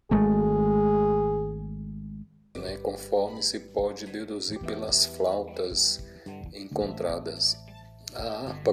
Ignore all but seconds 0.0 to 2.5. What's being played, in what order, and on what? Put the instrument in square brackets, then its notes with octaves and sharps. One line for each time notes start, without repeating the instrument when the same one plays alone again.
[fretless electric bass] G#1 G#3 A3 [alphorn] G#4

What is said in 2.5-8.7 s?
né, conforme se pode deduzir pelas flautas encontradas. A harpa,